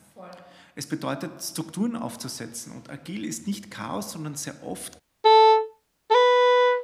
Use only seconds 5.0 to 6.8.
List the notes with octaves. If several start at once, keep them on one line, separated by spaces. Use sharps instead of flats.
A4
A4
B4